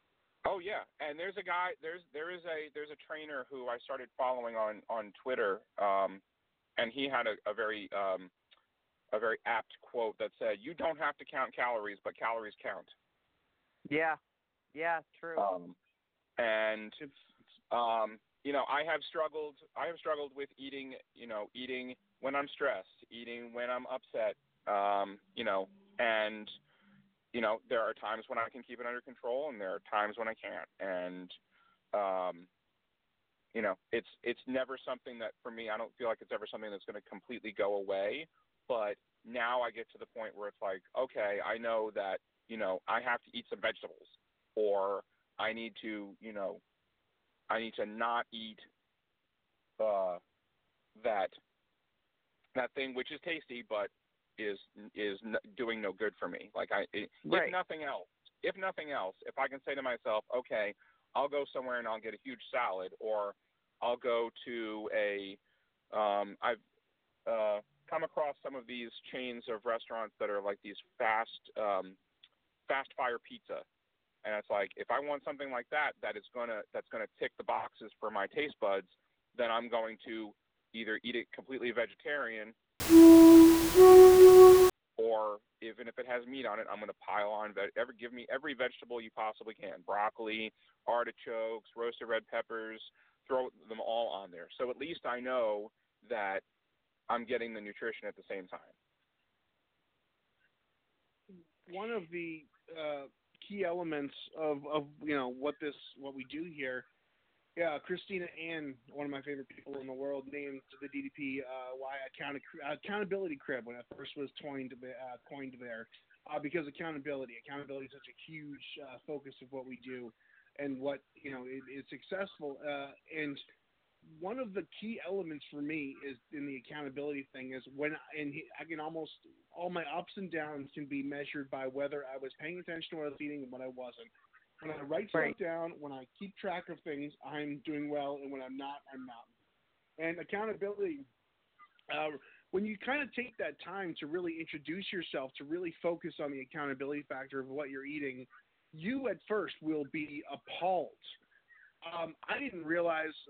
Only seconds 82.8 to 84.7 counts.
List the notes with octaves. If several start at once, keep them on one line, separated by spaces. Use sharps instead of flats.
E4
F#4
F#4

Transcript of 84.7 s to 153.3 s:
or even if it has meat on it, I'm going to pile on ve- every give me every vegetable you possibly can: broccoli, artichokes, roasted red peppers. Throw them all on there, so at least I know that I'm getting the nutrition at the same time. one of the uh, key elements of, of you know what this what we do here. Yeah, Christina Ann, one of my favorite people in the world, named the DDP uh, why account- accountability crib when it first was coined uh, coined there, uh, because accountability accountability is such a huge uh, focus of what we do, and what you know it, it's successful. Uh, and one of the key elements for me is in the accountability thing is when and I can almost all my ups and downs can be measured by whether I was paying attention to what I was eating and when I wasn't. When I write stuff down, when I keep track of things, I'm doing well, and when I'm not, I'm not. And accountability, uh, when you kind of take that time to really introduce yourself, to really focus on the accountability factor of what you're eating, you at first will be appalled. Um, I didn't realize